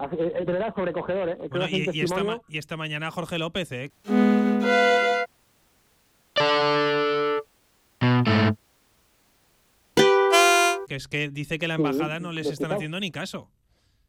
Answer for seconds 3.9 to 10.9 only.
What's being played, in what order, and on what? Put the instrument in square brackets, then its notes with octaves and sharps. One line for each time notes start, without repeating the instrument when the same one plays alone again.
[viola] G#3 B3
B4 F5
[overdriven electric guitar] A4 D5
B2
G#2 A3
[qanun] G4 B4
[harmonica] F4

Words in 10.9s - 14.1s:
que es que dice que la Sí, embajada no les están haciendo ni caso.